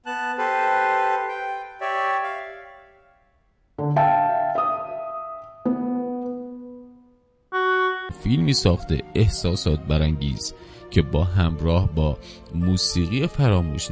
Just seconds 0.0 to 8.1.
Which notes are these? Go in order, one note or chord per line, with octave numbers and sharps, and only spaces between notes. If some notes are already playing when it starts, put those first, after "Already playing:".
B3 A5 F#6
G4 A4 B4 C5
G5
G4 C#5 D5 E5
F5
D3
E5 F5 G5 A5
E5 D#6
B3
F#4